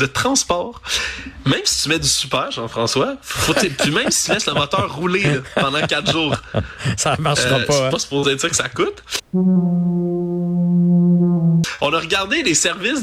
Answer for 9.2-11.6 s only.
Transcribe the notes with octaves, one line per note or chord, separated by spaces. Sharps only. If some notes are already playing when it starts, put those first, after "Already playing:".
F#3
F#3
F3
F3
E3